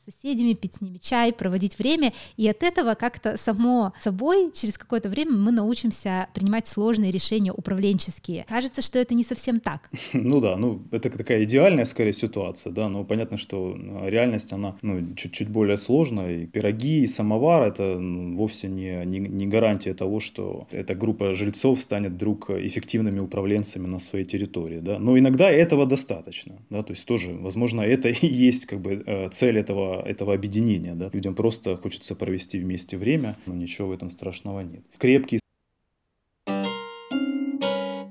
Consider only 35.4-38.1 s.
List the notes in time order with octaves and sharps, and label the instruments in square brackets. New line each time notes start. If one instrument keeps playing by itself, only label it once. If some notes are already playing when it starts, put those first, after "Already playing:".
[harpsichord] G2 G4
A#4 C6
[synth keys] C4 C#4 D#4 [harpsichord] F5
[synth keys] G3 [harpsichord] C#4 A#4 B4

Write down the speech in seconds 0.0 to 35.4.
соседями, пить с ними чай, проводить время, и от этого как-то само собой через какое-то время мы научимся принимать сложные решения управленческие. Кажется, что это не совсем так. Ну да, ну это такая идеальная скорее ситуация, да, но понятно, что а, реальность, она ну, чуть-чуть более сложная, и пироги, и самовар— это вовсе не, не, не гарантия того, что эта группа жильцов станет эффективными управленцами на своей территории. Да? Но иногда этого достаточно. Да? То есть тоже, возможно, это и есть как бы э, цель этого, этого объединения. Да? Людям просто хочется провести вместе время, но ничего в этом страшного нет. Крепкие